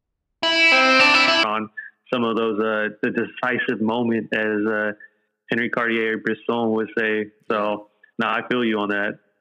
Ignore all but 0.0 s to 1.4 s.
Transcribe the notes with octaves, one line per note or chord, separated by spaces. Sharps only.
E4
C4
D4
E4
E4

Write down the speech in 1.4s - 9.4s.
on some of those uh, the decisive moment, as uh, Henry Cartier-Bresson would say. So, no, I feel you on that.